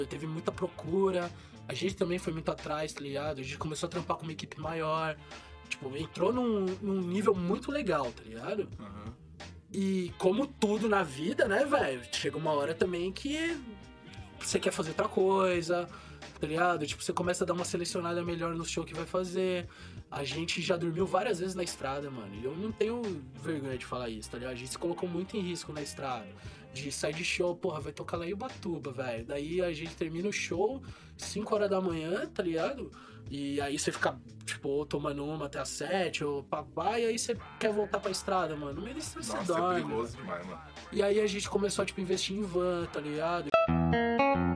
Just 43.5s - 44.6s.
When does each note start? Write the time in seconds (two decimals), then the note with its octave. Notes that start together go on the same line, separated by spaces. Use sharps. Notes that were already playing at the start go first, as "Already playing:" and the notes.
43.54 E5
43.68 E2
43.93 A#3
44.19 C#4
44.35 F2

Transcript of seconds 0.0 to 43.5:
Teve muita procura, a gente também foi muito atrás, tá ligado? A gente começou a trampar com uma equipe maior, tipo, entrou num, num nível muito legal, tá ligado? Aham. E como tudo na vida, né, velho? Chega uma hora também que você quer fazer outra coisa, tá ligado? Tipo, você começa a dar uma selecionada melhor no show que vai fazer. A gente já dormiu várias vezes na estrada, mano. E eu não tenho vergonha de falar isso, tá ligado? A gente se colocou muito em risco na estrada. De sair de show, porra, vai tocar lá em Ubatuba, velho. Daí a gente termina o show, 5 horas da manhã, tá ligado? E aí você fica, tipo, tomando uma até as 7, ou papai, e aí você quer voltar pra estrada, mano. No meio da estrada você é dorme. perigoso demais, mano. E aí a gente começou, tipo, a investir em van, tá ligado?